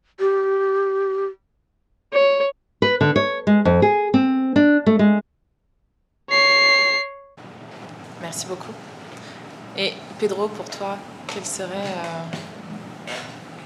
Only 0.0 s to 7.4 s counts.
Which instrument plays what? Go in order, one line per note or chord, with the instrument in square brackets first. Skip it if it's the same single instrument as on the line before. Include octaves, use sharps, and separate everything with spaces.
[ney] G4
[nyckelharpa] C#5
[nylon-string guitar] B4
D3
C#5
G#3
F2
G#4
C4
D4
A3
G#3
[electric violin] C#5 C7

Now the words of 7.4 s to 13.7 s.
Merci beaucoup. Et Pedro, pour toi, quel serait euh,